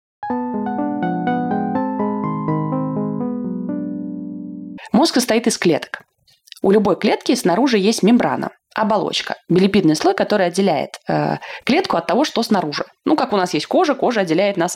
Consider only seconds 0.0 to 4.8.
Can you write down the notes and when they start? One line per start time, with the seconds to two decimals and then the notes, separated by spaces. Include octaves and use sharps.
0.23 G#5
0.30 B3 A5
0.54 G#3
0.66 F#5
0.78 D4
1.02 F3 F#5
1.27 B3 F#5
1.51 G#3 G5
1.75 C4 A5
1.99 G#3 B5
2.24 D#3 C6
2.48 D#3 B5
2.72 C4
2.96 G#3
3.21 B3
3.44 F#3
3.69 D4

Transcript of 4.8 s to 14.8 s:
мозг состоит из клеток. У любой клетки снаружи есть мембрана, оболочка, билипидный слой, который отделяет э, клетку от того, что снаружи. Ну, как у нас есть кожа, кожа отделяет нас